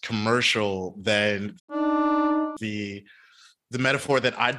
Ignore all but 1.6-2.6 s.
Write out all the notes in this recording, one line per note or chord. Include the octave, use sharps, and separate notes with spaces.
D4 D#4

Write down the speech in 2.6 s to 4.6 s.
the the metaphor that I'd